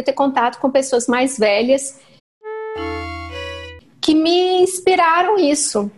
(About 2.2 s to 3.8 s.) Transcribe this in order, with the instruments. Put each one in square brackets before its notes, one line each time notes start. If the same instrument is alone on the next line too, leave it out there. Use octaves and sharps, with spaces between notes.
[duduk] A4
[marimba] E2 D4 E4 [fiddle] F5 C#6
[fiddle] B4 B5 [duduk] C#5